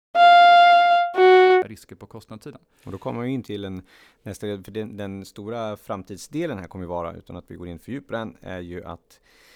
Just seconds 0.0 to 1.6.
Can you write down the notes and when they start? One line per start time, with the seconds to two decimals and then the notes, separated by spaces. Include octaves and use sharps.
0.17 F5
1.17 F#4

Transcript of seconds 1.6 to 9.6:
är risker på kostnadssidan. Och då kommer vi in till en nästa, för den, den stora framtidsdelen här kommer vara, utan att vi går in för djupt den, är ju att